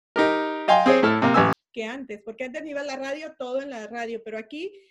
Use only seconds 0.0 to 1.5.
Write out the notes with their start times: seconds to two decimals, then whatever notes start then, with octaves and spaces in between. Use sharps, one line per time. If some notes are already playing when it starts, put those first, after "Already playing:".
0.16 D#4 G4 A#4
0.68 D#5 F5 G5 G#5 C6
0.86 C4 G#4 C5 C#5
1.03 A2 E4 A4 F6
1.22 C3 A#3
1.34 A1 B4 G#5 E6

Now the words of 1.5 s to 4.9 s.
que antes, porque antes iba a la radio, todo en la radio, pero aquí